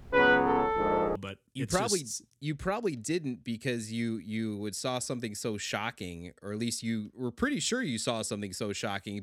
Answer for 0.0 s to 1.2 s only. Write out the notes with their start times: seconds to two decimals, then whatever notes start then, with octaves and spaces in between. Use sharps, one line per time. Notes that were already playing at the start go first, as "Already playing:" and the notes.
0.12 C#2 C#3 F#3 B3 B4
0.44 A4
0.76 A#1 G#2 F3 G#3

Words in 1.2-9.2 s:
But You probably just- you probably didn't because you you would saw something so shocking, or at least you were pretty sure you saw something so shocking.